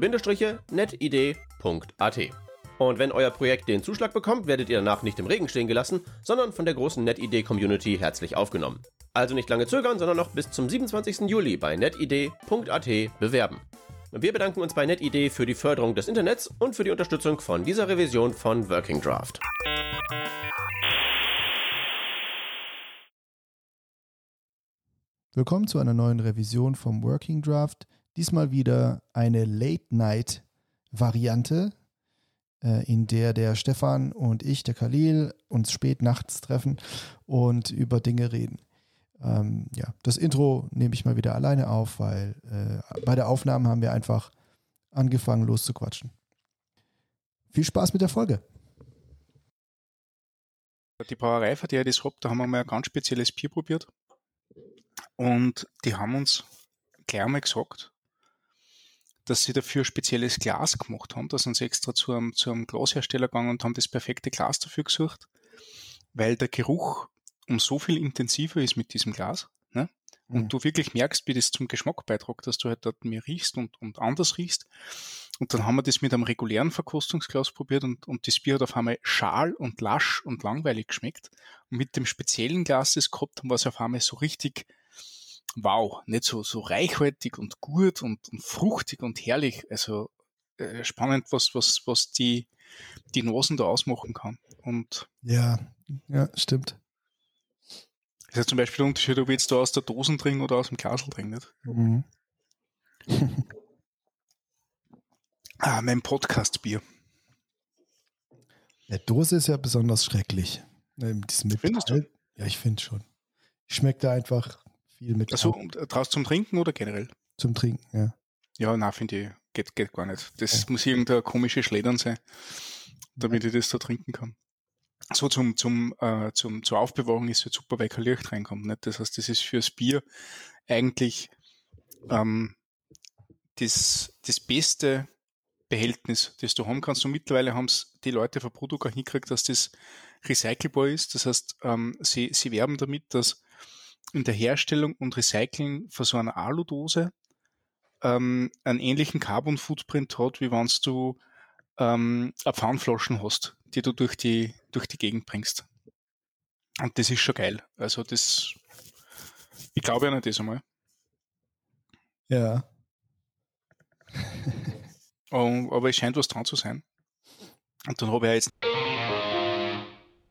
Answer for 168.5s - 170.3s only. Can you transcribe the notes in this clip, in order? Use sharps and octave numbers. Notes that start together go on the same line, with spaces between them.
A#3 A#4
C3
C3
A#2
G#2 G#4
F4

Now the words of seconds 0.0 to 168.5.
Bindestriche, netid.at. Und wenn euer Projekt den Zuschlag bekommt, werdet ihr danach nicht im Regen stehen gelassen, sondern von der großen NetID-Community herzlich aufgenommen. Also nicht lange zögern, sondern noch bis zum 27. Juli bei netid.at bewerben. Wir bedanken uns bei NetID für die Förderung des Internets und für die Unterstützung von dieser Revision von Working Draft. Willkommen zu einer neuen Revision vom Working Draft. Diesmal wieder eine Late-Night-Variante, äh, in der der Stefan und ich, der Khalil, uns spät nachts treffen und über Dinge reden. Ähm, ja, das Intro nehme ich mal wieder alleine auf, weil äh, bei der Aufnahme haben wir einfach angefangen loszuquatschen. Viel Spaß mit der Folge. Die Brauerei, für die ich das hab, da haben wir mal ein ganz spezielles Bier probiert. Und die haben uns gleich einmal gesagt, dass sie dafür spezielles Glas gemacht haben. Da sind sie extra zu einem, zu einem Glashersteller gegangen und haben das perfekte Glas dafür gesucht, weil der Geruch um so viel intensiver ist mit diesem Glas. Und mhm. du wirklich merkst, wie das zum Geschmack beiträgt, dass du halt dort mehr riechst und, und anders riechst. Und dann haben wir das mit einem regulären Verkostungsglas probiert und, und das Bier hat auf einmal schal und lasch und langweilig geschmeckt. Und mit dem speziellen Glas, das gehabt haben, war es auf einmal so richtig wow, nicht so, so reichhaltig und gut und, und fruchtig und herrlich. Also äh, spannend, was, was, was die, die Nasen da ausmachen kann. Und ja, ja, stimmt. Das ist zum Beispiel der Unterschied, ob ich jetzt da aus der Dosen trinke oder aus dem Glasl trinke, nicht? Mhm. ah, mein Podcast-Bier. Der Dose ist ja besonders schrecklich. Mit diesem Findest du? Ja, ich finde schon. Schmeckt da einfach viel mit. Also draus zum Trinken oder generell? Zum Trinken, ja. Ja, na finde ich, geht, geht gar nicht. Das ja. muss irgendein komische Schledern sein, damit ich das da trinken kann. So zum, zum, äh, zum, zur Aufbewahrung ist es super, weil kein Licht reinkommt. Nicht? Das heißt, das ist fürs Bier eigentlich ähm, das, das beste Behältnis, das du haben kannst. Und mittlerweile haben es die Leute von Produkt auch hingekriegt, dass das recycelbar ist. Das heißt, ähm, sie, sie werben damit, dass in der Herstellung und Recyceln von so einer Aludose ähm, einen ähnlichen Carbon Footprint hat, wie wenn du ähm, eine Pfannflaschen hast, die du durch die, durch die Gegend bringst. Und das ist schon geil. Also das, ich glaube ja nicht das einmal. Ja. um, aber es scheint was dran zu sein. Und dann habe ich jetzt